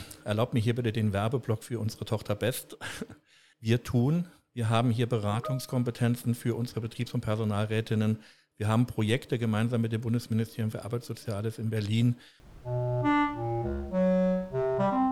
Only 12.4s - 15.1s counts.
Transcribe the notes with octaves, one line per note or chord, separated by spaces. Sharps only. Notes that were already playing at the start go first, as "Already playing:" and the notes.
B2
D4
A#2
C#2
F#3
C3
G3
C4